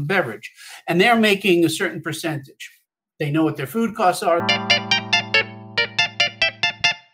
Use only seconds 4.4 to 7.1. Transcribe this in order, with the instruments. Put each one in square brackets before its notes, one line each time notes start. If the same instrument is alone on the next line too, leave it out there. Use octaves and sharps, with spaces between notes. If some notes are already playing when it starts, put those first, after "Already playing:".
Already playing: [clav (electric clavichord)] A2 G3
D5 F5
D5 F5
G5 A#5
F5 A5
A4 C#5
A#4 D5
F5 A5
D5 F5
E5 G5
F5 A5
F5 A5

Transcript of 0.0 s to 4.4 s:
and beverage, and they're making a certain percentage they know what their food costs are.